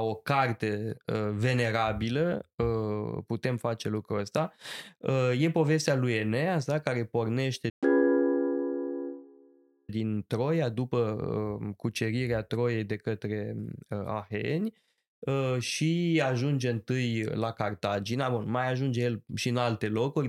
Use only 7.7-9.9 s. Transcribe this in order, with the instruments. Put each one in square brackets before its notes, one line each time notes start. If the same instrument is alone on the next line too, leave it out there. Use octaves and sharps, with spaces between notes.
[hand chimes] C#4 F4 G#4 B4 G#6